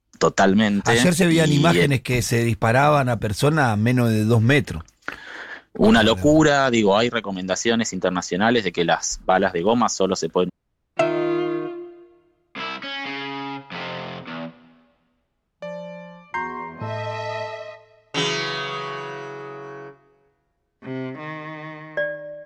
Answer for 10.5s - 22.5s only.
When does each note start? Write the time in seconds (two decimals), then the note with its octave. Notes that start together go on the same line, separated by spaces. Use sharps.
10.99 D#3 F4 E5
12.56 C2 E4
12.83 C#4
13.06 C#3
13.72 F2 C3
14.27 E2
15.62 F3 D5
16.34 E2 F#4 A#5 C6 G6 C7
16.81 A2 A4 D#5 E5
18.14 C#3 E3 F#3
20.83 C3
21.18 D#3
21.97 D5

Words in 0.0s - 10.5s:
totalmente. Ayer se veían Y, imágenes que se disparaban a personas a menos de dos metros. Una locura, digo, hay recomendaciones internacionales de que las balas de goma solo se pueden